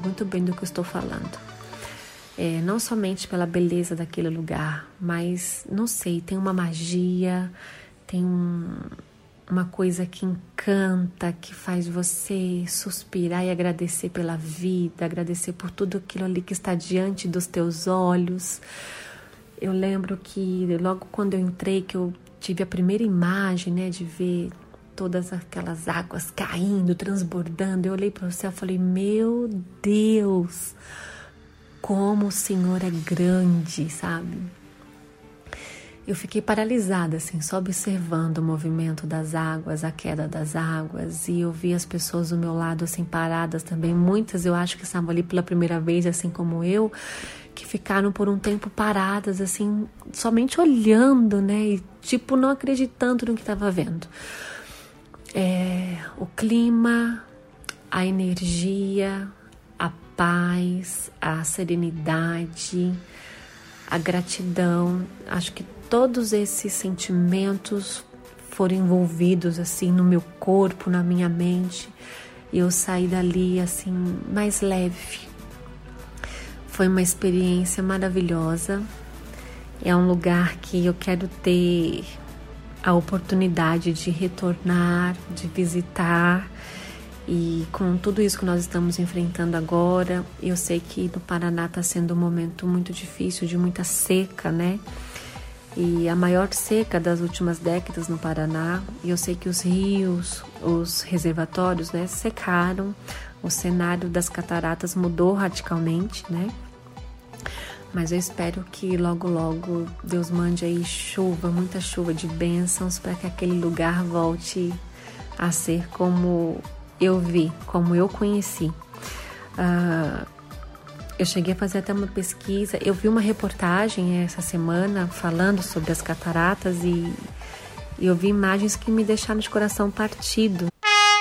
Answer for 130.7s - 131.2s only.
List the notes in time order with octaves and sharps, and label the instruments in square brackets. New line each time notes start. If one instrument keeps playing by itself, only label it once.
[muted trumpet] G#4